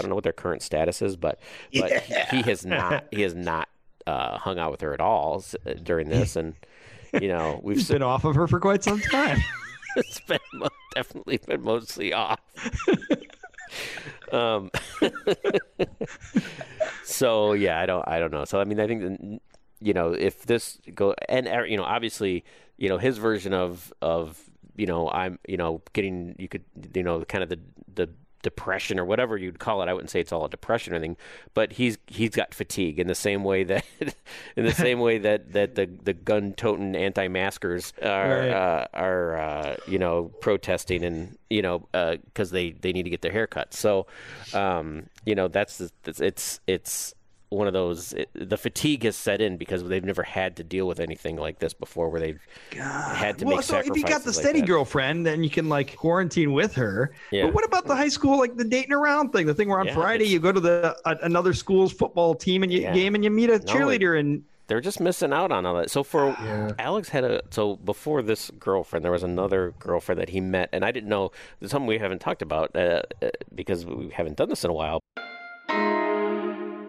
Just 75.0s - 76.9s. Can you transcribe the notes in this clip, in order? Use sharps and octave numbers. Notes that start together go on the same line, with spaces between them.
F5
G#3 D#4 F4 E5 C6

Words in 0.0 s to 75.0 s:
don't know what their current status is, but but he, he has not he has not uh, hung out with her at all uh, during this, and you know we've been off of her for quite some time. it's been definitely been mostly off. um. so yeah, I don't, I don't know. So I mean, I think you know if this go and uh, you know obviously you know his version of of you know I'm you know getting you could you know kind of the the depression or whatever you'd call it. I wouldn't say it's all a depression or anything, but he's he's got fatigue in the same way that in the same way that that the the gun toting anti maskers are Right. uh, are uh, you know protesting and you know because they they need to get their hair cut. So um, you know that's, that's it's it's one of those it, the fatigue has set in because they've never had to deal with anything like this before where they've had to well, make so if you got the like steady girlfriend, then you can like quarantine with her. Yeah. But what about the high school, like the dating around thing? The thing where on Yeah, Friday you go to the uh, another school's football team and you Yeah. game and you meet a No, cheerleader and they're just missing out on all that. So for Yeah. Alex had a so before this girlfriend, there was another girlfriend that he met, and I didn't know. There's something we haven't talked about uh, uh, because we haven't done this in a while.